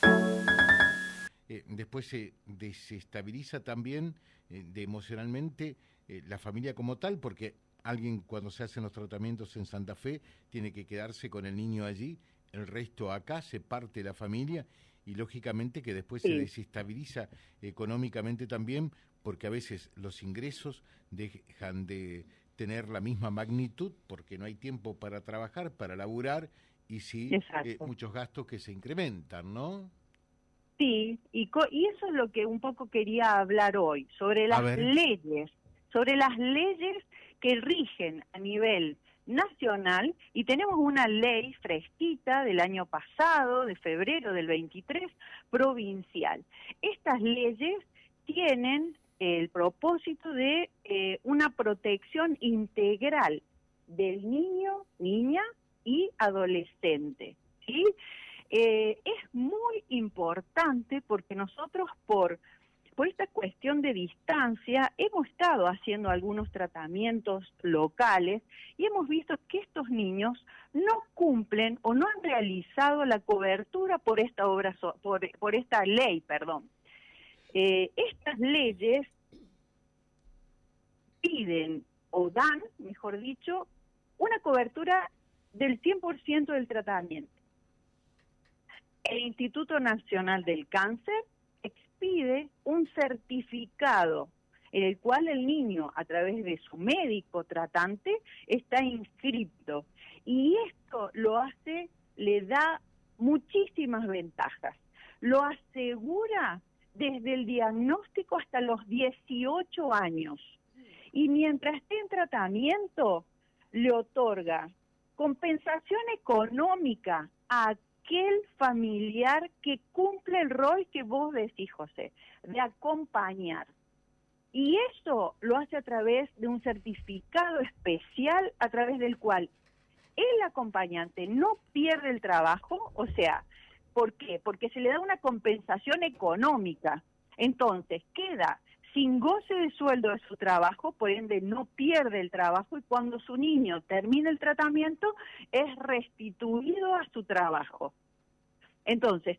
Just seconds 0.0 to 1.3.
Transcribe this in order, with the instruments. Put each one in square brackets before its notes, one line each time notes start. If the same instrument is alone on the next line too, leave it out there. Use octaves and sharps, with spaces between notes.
[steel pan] F#3 A3 E4 A4 C#5 [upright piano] G#6
[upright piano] G#6
G#6
A6
G#6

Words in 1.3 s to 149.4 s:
Eh, después se desestabiliza también de emocionalmente la familia como tal, porque alguien cuando se hacen los tratamientos en Santa Fe tiene que quedarse con el niño allí, el resto acá, se parte la familia y lógicamente que después se desestabiliza económicamente también porque a veces los ingresos dejan de tener la misma magnitud porque no hay tiempo para trabajar, para laburar y sí eh, muchos gastos que se incrementan, ¿no? Sí, y, y eso es lo que un poco quería hablar hoy, sobre las leyes, sobre las leyes que rigen a nivel nacional y tenemos una ley fresquita del año pasado, de febrero del 23, provincial. Estas leyes tienen el propósito de eh, una protección integral del niño, niña y adolescente. ¿sí? Eh, es muy importante porque nosotros por por esta cuestión de distancia, hemos estado haciendo algunos tratamientos locales y hemos visto que estos niños no cumplen o no han realizado la cobertura por esta obra, por, por esta ley, perdón. Eh, estas leyes piden o dan, mejor dicho, una cobertura del 100% del tratamiento. El Instituto Nacional del Cáncer expide un certificado en el cual el niño, a través de su médico tratante, está inscrito. Y esto lo hace, le da muchísimas ventajas. Lo asegura desde el diagnóstico hasta los 18 años. Y mientras esté en tratamiento, le otorga compensación económica a aquel familiar que cumple el rol que vos decís, José, de acompañar. Y eso lo hace a través de un certificado especial a través del cual el acompañante no pierde el trabajo, o sea, ¿por qué? Porque se le da una compensación económica. Entonces, queda sin goce de sueldo de su trabajo, por ende no pierde el trabajo y cuando su niño termina el tratamiento es restituido a su trabajo. Entonces,